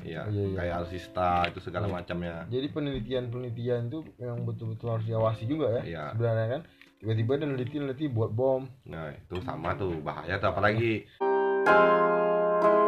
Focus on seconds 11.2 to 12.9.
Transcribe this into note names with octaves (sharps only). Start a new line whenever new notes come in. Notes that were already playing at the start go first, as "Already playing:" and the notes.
Already playing: G3 C4 E4 G5 A#5
F3 G#3 C4 F4 F5 G#5
G#3 E4